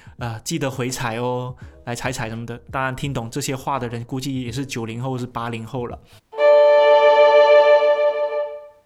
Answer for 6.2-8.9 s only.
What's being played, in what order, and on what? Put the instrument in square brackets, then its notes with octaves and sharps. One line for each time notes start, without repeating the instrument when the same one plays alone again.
[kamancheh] A4 D5